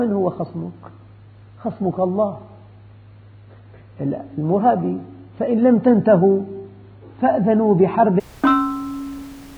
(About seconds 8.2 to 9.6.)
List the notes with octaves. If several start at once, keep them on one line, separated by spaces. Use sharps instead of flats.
C#4 C6 E6